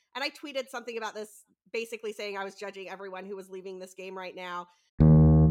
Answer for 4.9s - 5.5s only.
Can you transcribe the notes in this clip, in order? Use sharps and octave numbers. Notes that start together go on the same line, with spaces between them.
D#2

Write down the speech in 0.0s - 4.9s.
And I tweeted something about this, basically saying I was judging everyone who was leaving this game right now.